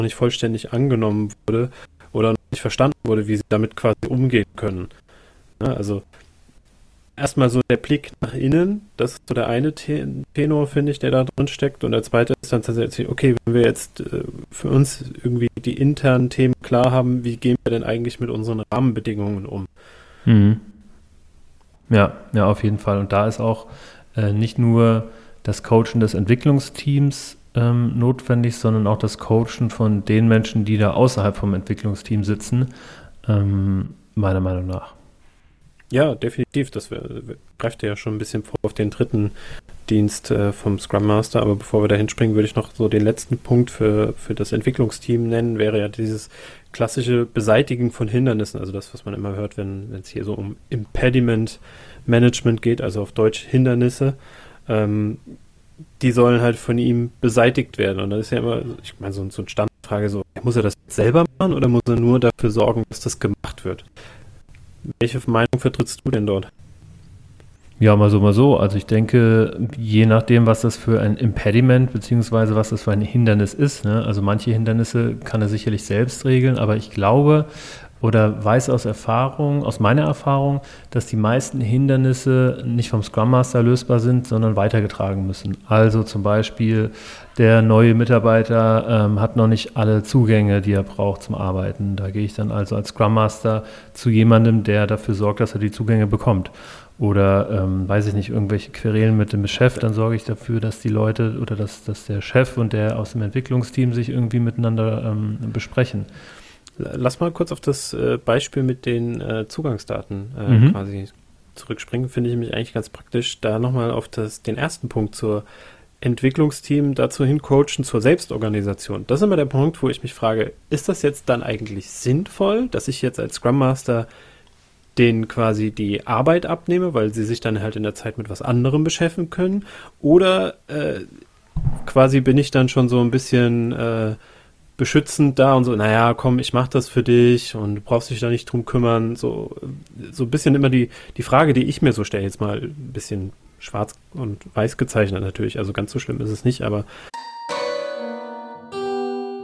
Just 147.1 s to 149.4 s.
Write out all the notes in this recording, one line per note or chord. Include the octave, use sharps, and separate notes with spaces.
A#5
B3 D4 E4 B4 C#5 C#6
A#3
B3 G4